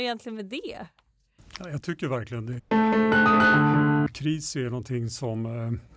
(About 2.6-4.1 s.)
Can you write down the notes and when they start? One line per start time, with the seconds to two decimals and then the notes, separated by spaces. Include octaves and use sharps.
2.71 A3
2.92 A3
3.12 A3 F#6
3.26 D#6
3.33 A3
3.40 F#6
3.53 D3
3.74 D3